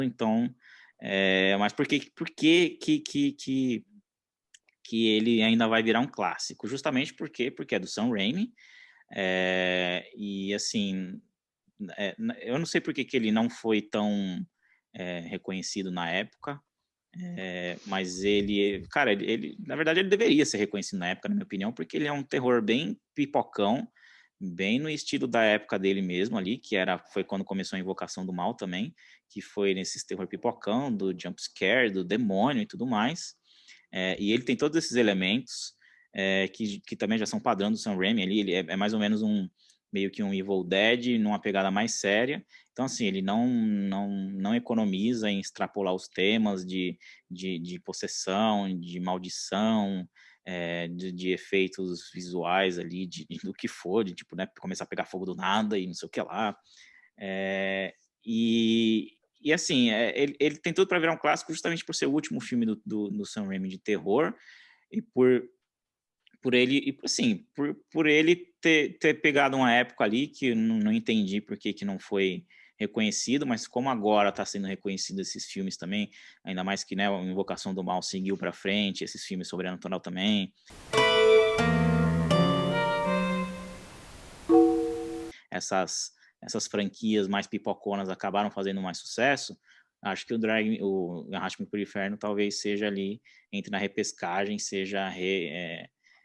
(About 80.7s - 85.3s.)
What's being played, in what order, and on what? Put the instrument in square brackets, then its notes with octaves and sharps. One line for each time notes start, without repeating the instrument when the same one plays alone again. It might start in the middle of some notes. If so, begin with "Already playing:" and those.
[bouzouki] A3 B4 [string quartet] E5 D6
[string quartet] E2 [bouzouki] A#3
[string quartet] C#3 F3 F#3 [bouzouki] D5
[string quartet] A#4
F#3 C5
[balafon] E4 A#4 F#5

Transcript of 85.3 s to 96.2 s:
essas, essas franquias mais pipoconas acabaram fazendo mais sucesso, acho que o Drag, o Arraste-me para o Inferno talvez seja ali, entre na repescagem, seja re, é,